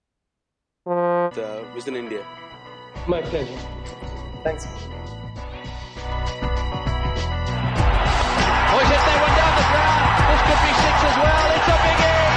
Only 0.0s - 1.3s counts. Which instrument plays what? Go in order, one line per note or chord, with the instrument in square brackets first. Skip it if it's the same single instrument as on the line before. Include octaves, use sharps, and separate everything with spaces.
[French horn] F3